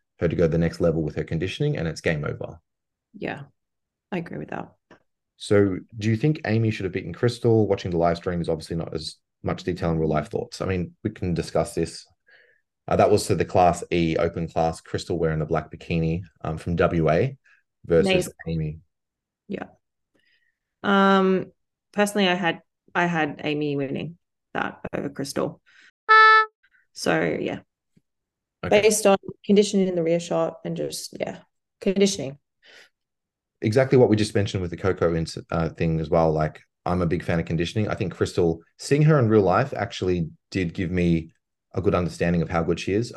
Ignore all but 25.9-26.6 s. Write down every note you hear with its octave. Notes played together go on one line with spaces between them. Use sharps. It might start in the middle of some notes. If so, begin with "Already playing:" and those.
A4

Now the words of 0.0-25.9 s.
her to go the next level with her conditioning, and it's game over. Yeah, I agree with that. So, do you think Amy should have beaten Crystal? Watching the live stream is obviously not as much detail in real life thoughts. I mean, we can discuss this. Uh, that was to the Class E open class, Crystal wearing the black bikini um, from WA versus Amazing. Amy. Yeah. Um, personally, I had I had Amy winning that over Crystal.